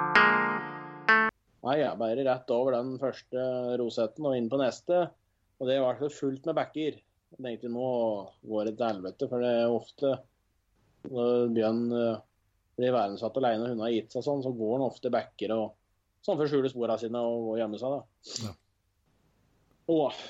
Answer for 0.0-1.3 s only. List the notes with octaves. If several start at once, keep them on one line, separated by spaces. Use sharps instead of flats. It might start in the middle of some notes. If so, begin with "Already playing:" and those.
Already playing: D3 F3
G#3 A#3
A3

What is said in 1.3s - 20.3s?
Nei, jeg bærer rett over den første rosetten og inn på neste. Og det var så fullt med backer. Jeg tenkte nå går det til helvete, for det er ofte når Bjørn uh, blir værende satt alene og hun har gitt seg sånn, så går han ofte backer og sånn for å skjule sporene sine og, gjemme seg. da. Ja.